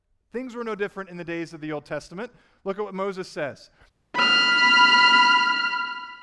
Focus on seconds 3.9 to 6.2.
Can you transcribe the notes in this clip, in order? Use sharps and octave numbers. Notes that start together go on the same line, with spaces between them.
B5 F6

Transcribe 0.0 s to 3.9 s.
Things were no different in the days of the Old Testament. Look at what Moses says.